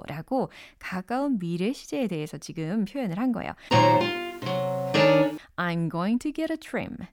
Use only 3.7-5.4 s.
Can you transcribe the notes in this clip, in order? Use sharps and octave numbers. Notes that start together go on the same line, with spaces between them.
D#2 A#2 F#3 C5 A#5
F4
C3 F#3
D#3 D4 A#4 C#5 G#5